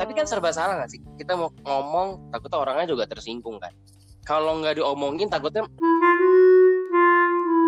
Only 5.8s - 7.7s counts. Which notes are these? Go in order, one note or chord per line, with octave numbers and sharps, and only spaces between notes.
E4
F4
F#4
F4
E4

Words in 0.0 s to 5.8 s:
tapi kan serba salah nggak sih? Kita mau ngomong takutnya orangnya juga tersinggung kan. Kalau nggak diomongin takutnya